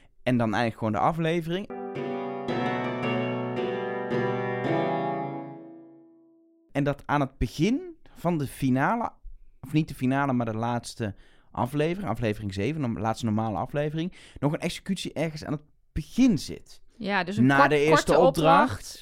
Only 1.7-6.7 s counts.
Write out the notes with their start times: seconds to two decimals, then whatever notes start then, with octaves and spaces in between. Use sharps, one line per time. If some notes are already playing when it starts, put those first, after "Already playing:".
Already playing: G3 B3 G4
1.95 C#3 G3 B3
2.48 B2 F#3 A3 E5
2.66 F#5
2.84 D5
3.02 B2 F#3 A3 C#5
3.56 B2 G3 B3
4.11 B2 G3 B3
4.64 C#3 E3 G3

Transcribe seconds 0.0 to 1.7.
en dan eigenlijk gewoon de aflevering.